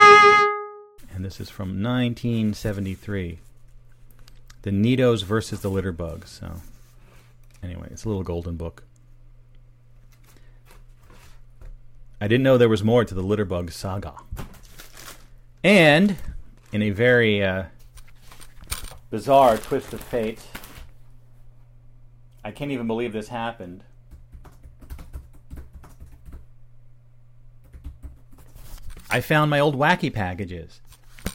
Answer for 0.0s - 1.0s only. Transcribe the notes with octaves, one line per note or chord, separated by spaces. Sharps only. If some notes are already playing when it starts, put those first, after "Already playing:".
Already playing: G#4